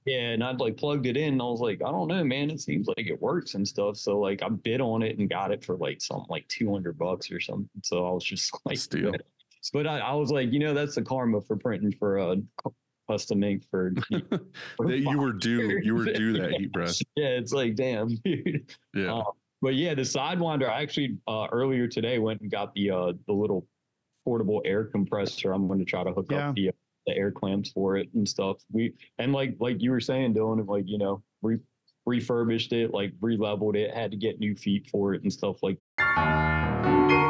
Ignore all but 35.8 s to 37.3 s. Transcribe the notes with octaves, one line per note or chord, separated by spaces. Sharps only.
C#6 F6 A6 C7
D#2
D#1
D3 F#4
A#4 C#6 C7 D#7 G7